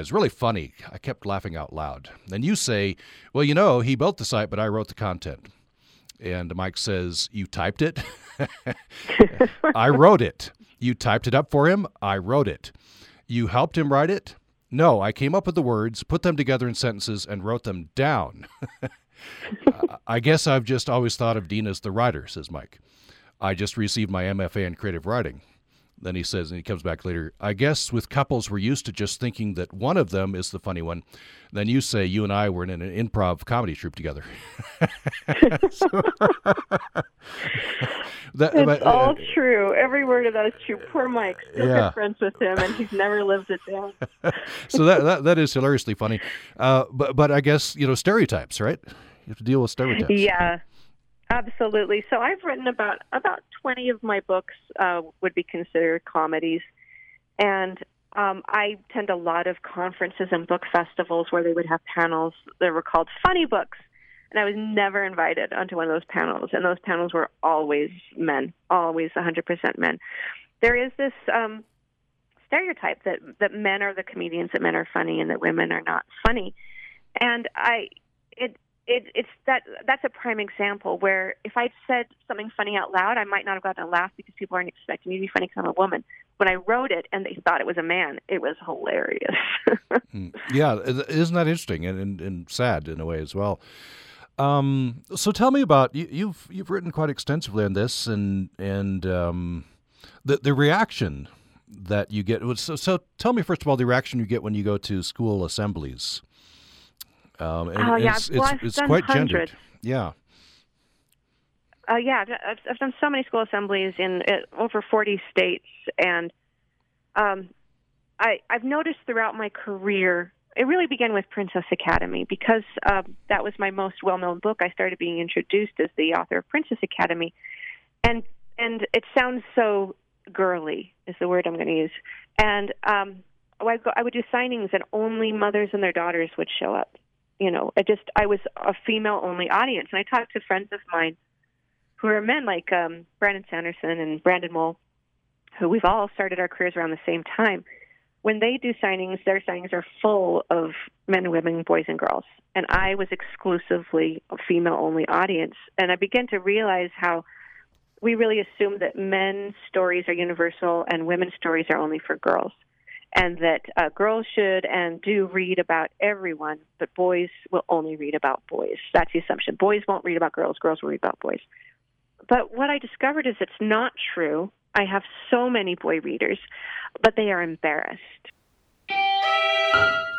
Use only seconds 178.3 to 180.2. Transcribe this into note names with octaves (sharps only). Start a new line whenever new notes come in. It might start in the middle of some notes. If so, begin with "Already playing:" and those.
G4
E5
F6